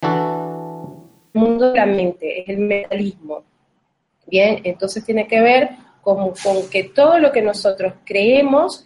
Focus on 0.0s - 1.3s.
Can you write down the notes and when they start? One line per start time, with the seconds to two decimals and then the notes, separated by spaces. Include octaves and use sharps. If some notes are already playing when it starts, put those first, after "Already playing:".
0.03 E3 D4 F#4 A4